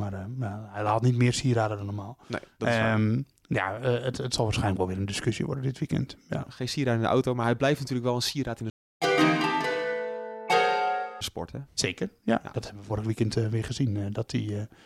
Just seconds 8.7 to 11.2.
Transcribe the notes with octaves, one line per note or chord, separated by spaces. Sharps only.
G4 B4 D5 F5 G5
E3 A#3 C4 D#4
G4 A5
A3 B4
G#4 A#4 C5 C#5 F#5 A5